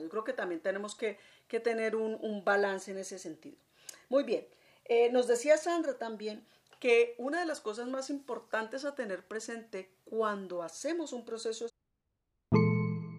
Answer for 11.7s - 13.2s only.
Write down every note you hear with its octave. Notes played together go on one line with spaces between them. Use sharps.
A#2 E3 G#3 A4 C6 C#7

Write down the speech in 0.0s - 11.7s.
Yo creo que también tenemos que que tener un, balance en ese sentido. Muy bien, eh, nos decía Sandra también que una de las cosas más importantes a tener presente cuando hacemos un proceso de